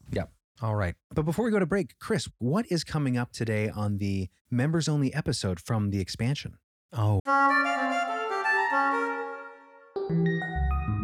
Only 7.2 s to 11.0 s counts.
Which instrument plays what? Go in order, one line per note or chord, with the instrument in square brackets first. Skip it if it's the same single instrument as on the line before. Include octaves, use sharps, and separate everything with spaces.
[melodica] C#4
D5
F5
C4
F5
A4
G4
A5
A#5
C#4
A#4
[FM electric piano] G4
E3
A#6
F#5
C#2
D#6
G#2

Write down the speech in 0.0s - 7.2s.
Yep. All right. But before we go to break, Chris, what is coming up today on the members only episode from the expansion? Oh,